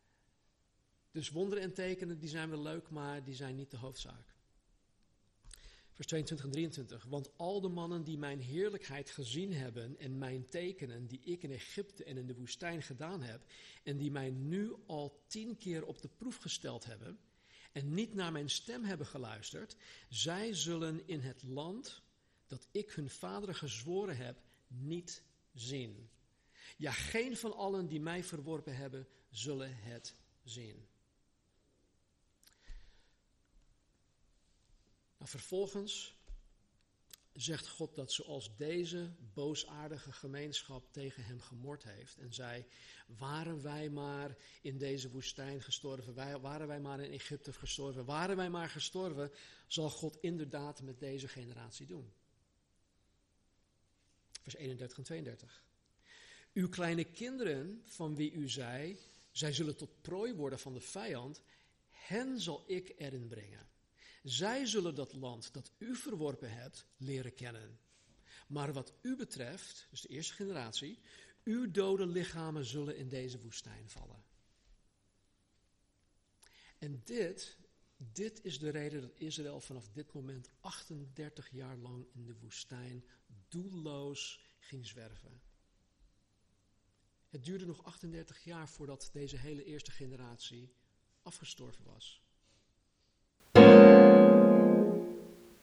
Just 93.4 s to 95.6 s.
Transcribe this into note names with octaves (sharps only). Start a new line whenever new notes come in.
F3 G#3 A#3 B3 C#4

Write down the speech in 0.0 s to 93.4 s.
Dus wonderen en tekenen die zijn wel leuk, maar die zijn niet de hoofdzaak. Vers 22 en 23. Want al de mannen die mijn heerlijkheid gezien hebben en mijn tekenen die ik in Egypte en in de woestijn gedaan heb, en die mij nu al tien keer op de proef gesteld hebben en niet naar mijn stem hebben geluisterd, zij zullen in het land dat ik hun vaderen gezworen heb, niet zien. Ja, geen van allen die mij verworpen hebben, zullen het zien. Vervolgens zegt God dat zoals deze boosaardige gemeenschap tegen hem gemord heeft en zei, waren wij maar in deze woestijn gestorven, waren wij maar in Egypte gestorven, waren wij maar gestorven, zal God inderdaad met deze generatie doen. Vers 31 en 32. Uw kleine kinderen, van wie u zei, zij zullen tot prooi worden van de vijand, hen zal ik erin brengen. Zij zullen dat land dat u verworpen hebt leren kennen. Maar wat u betreft, dus de eerste generatie, uw dode lichamen zullen in deze woestijn vallen. En dit, dit is de reden dat Israël vanaf dit moment 38 jaar lang in de woestijn doelloos ging zwerven. Het duurde nog 38 jaar voordat deze hele eerste generatie afgestorven was.